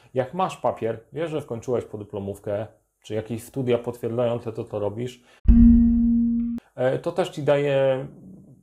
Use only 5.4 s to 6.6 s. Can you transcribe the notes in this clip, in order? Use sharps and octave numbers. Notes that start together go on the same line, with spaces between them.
A#3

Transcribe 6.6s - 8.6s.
e, to też ci daje